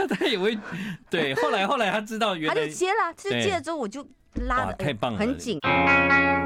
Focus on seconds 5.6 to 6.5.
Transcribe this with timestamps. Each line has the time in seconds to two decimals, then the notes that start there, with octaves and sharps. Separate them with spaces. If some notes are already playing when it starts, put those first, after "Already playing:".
5.64 F2 C#3 F3 C4
5.87 C#4
6.10 C#4